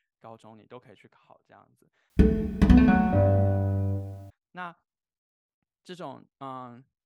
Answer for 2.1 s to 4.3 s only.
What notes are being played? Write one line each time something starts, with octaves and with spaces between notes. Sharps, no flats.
A3
A3
B3
A3
F#3
G2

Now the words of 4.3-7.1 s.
那这种嗯。